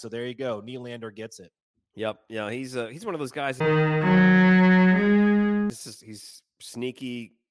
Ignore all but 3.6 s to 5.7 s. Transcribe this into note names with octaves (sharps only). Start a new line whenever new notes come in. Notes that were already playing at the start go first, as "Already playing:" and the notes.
Already playing: D#3
F#3
G#3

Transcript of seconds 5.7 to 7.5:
It's just he's sneaky,